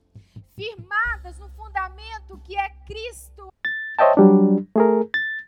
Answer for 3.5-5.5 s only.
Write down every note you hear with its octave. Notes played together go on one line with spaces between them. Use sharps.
A6
C5 C#5 D#5 E5 G5 A5
F#3 G3 D4
A3 G#4 A#4
A6